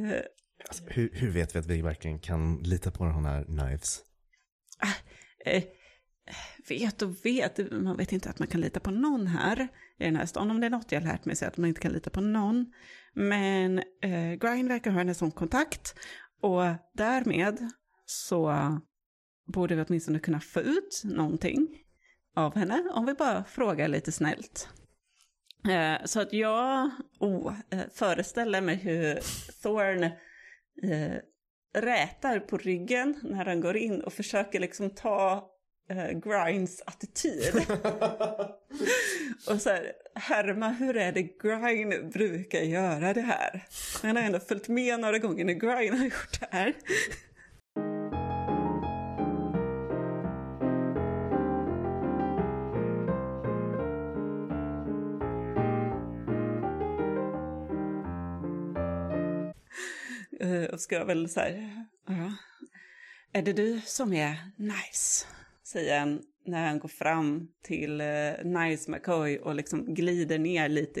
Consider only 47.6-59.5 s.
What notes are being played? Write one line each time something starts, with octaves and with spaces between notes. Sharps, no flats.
D#3 G#3 D#4
F1 G#5
G#5
D#2 D3 F3 G#3 G#5
A#5
F1 G#5
D#2 D3 F3 G#3 G5
C2 A#4
C3 F3 C4 D#4
C2
C3 F3 C4 D#4
F1 G#4
D#2 D3 G3 C4 G4
F1 F4
G4
D#2 D3 G3 C4 F4
G4
C2 G#4
A#2 F3 G#3 A#4
C2 C5
A#2 F3 G#3 C5
C5
D2 A#4
D3 G#3
D2
D3 G#3
A#1 G#4
A#2 G#3 D#4 G4
A#1
A#2 G#3 D#4 F4
D#2 G4
G#4
D#3 G3 A#4
C5
D#2
D#3 G3
F2
D3 F3
F2 D5
D3 F3 D#5